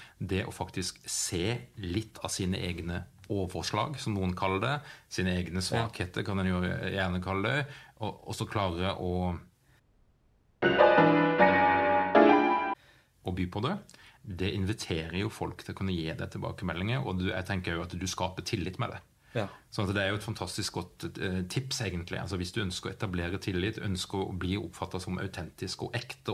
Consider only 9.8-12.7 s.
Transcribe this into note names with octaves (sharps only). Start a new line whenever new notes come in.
C#2 F#3 F#6 F7
B4 C5 D5 D#5 G#5 A5
E3 D4 B4
G1 F#2 D5 G#5 A#6 C#7
A3 D4 E4 F4 G#4 D5
G5 B5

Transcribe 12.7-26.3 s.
å, by på det. Det inviterer jo folk til å kunne gi deg tilbakemeldinger, og du, jeg tenker jo at du skaper tillit med det. Ja. Så det er jo et fantastisk godt uh, tips, egentlig. Altså, hvis du ønsker å etablere tillit, ønsker å bli oppfatta som autentisk og ekte,